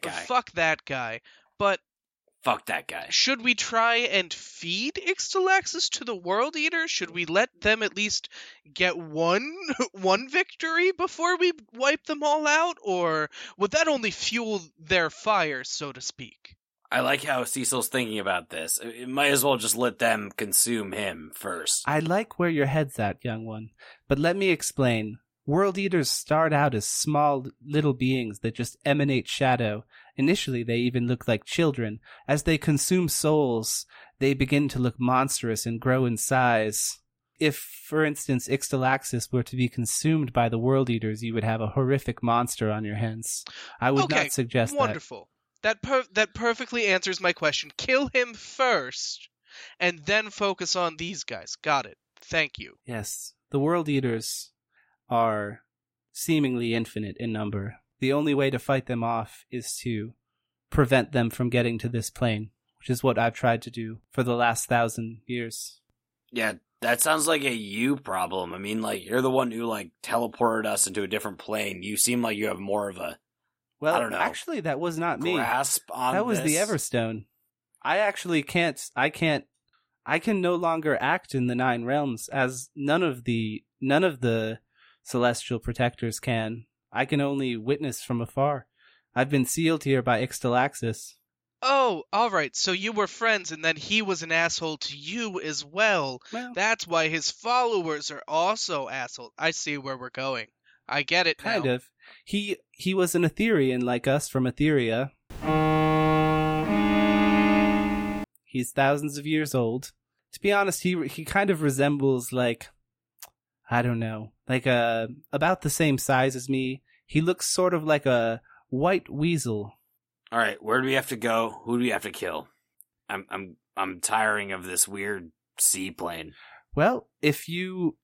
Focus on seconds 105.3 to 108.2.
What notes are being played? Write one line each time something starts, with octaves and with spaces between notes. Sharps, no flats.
D#3
G#3 D4 D#4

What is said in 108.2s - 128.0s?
He's thousands of years old. To be honest, he he kind of resembles like I don't know, like a about the same size as me. He looks sort of like a white weasel. All right, where do we have to go? Who do we have to kill? I'm I'm I'm tiring of this weird seaplane. Well, if you